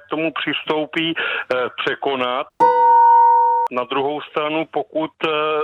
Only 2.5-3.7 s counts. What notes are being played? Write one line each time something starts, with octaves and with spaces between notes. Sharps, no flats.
B4 A#5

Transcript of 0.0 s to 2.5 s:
k tomu přistoupí překonat.